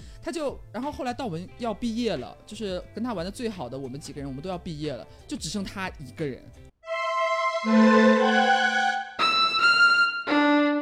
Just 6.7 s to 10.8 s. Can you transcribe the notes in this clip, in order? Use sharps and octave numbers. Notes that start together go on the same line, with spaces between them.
E5 C6
A3 B4 C5 A5 C6 A6
F#5 G5 F#6 G#6
E6
F6
D4